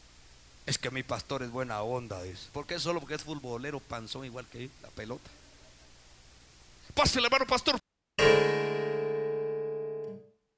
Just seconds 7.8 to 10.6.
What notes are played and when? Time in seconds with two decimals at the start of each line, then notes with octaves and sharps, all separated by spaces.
8.19 D3 G#3 A3 E4 A#4 C5